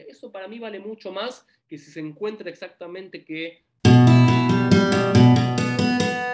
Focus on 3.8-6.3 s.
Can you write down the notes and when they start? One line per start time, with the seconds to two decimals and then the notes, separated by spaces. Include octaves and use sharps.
3.85 B2
4.07 E4
4.28 B2
4.49 G3
4.71 G3
4.92 B2
5.15 B2
5.36 B2
5.58 B3
5.79 B3
6.00 B3